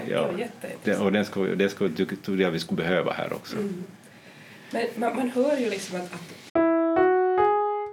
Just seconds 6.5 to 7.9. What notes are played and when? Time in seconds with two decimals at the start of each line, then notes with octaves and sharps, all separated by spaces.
6.55 E4
6.96 F#4
7.38 G#4